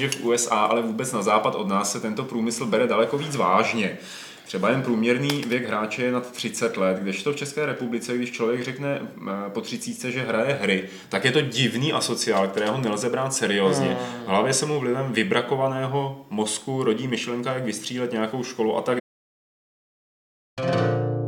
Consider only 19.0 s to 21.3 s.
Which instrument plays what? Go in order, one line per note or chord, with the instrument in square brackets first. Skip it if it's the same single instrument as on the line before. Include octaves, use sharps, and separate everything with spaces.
[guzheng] C3
F3
C#3
A#2
D3